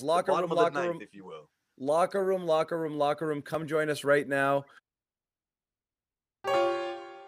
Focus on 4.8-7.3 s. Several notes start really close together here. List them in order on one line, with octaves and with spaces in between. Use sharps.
G4 C#5 G5 F4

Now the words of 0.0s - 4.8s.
Locker room, locker room, if you will. Locker room, locker room, locker room. Come join us right now.